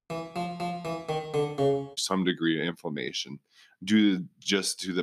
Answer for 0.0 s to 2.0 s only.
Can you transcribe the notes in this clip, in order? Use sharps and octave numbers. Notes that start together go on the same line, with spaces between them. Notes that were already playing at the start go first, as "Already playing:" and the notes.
E3
F3
F3
E3
D#3
D3
C#3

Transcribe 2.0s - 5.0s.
some degree of inflammation due to just to the